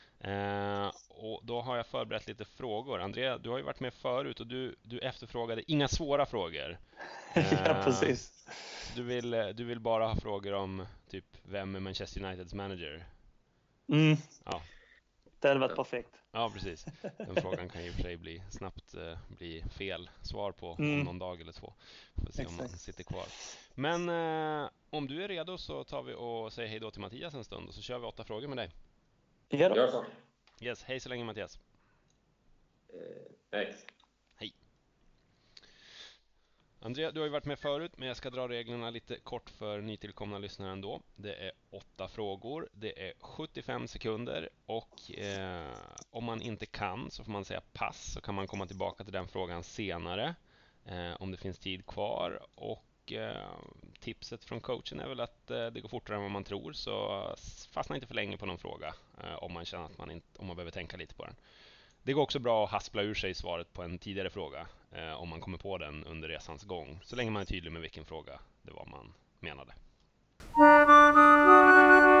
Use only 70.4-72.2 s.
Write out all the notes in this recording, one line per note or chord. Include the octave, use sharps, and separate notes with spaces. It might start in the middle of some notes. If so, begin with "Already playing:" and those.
D4 A#5
D4 D6
D4 D#6
F#4 D#6
F#6
D4
F#6
F#4